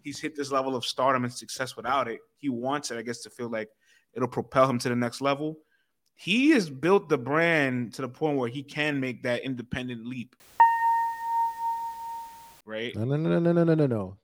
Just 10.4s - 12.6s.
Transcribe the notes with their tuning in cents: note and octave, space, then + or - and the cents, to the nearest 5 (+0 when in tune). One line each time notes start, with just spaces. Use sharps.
A#5 -20